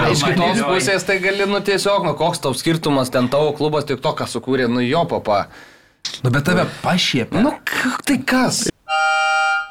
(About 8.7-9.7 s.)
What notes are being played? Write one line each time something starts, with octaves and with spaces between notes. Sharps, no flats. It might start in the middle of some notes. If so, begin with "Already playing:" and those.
D#5 G5 F6